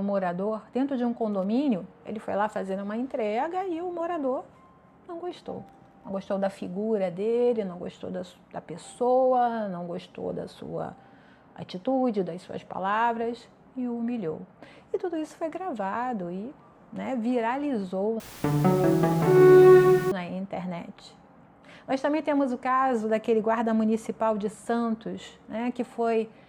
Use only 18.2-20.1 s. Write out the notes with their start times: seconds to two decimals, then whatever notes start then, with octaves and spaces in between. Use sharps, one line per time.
18.44 D3
18.64 F#3
18.84 E3
19.03 E3
19.22 D3 F#4